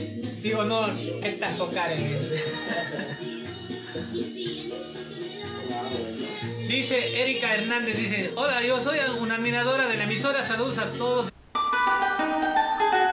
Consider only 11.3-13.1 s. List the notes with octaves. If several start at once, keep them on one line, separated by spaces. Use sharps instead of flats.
D6
B4
G4
G5
D#4
G5
A5
G#4
F#4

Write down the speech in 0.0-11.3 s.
digo, no, ¿qué tal tocar en Ah, bueno. Dice Erika Hernández, dice, hola, yo soy una admiradora de la emisora, saludos a todos